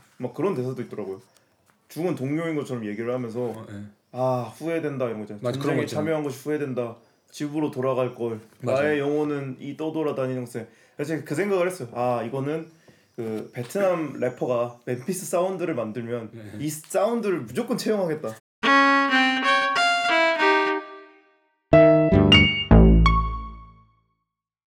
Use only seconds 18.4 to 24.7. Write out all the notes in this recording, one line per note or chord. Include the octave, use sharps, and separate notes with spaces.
C#4
C4 G5
C#5 G5
F5
E4
D#4 G4
D#3 E5
D2 G2 G3
C#7 F7
A1
C#6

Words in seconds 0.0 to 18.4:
막 그런 대사도 있더라고요. 죽은 동료인 것처럼 얘기를 하면서 어, 예. 아 후회된다 이런 거 있잖아요. 맞아, 전쟁에. 참여한 것이 후회된다. 집으로 돌아갈 걸. 맞아요. 나의 영혼은 이 떠돌아다니는 것에. 그래서 제가 그 생각을 했어요. 아 이거는 그 베트남 래퍼가 멤피스 사운드를 만들면 이 사운드를 무조건 채용하겠다.